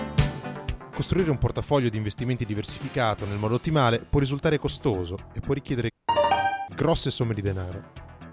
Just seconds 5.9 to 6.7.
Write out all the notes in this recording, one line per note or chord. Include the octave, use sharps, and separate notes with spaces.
A#5
D5
A#5
G5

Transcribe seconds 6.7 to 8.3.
grosse somme di denaro.